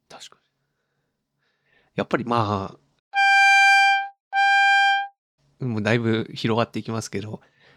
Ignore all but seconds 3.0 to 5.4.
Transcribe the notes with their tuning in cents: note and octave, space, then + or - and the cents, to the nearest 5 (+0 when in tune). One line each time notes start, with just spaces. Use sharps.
G5 +15
G5 +20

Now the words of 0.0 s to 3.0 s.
確かに。やっぱりま